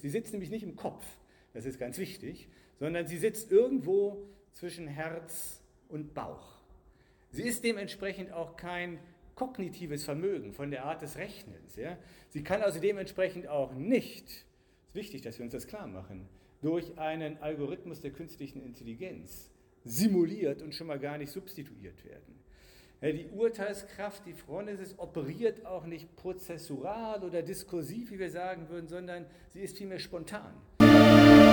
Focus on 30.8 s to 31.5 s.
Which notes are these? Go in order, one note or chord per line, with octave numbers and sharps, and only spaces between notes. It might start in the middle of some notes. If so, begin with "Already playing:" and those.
Already playing: A2 A3 D4 D5 D#5 F5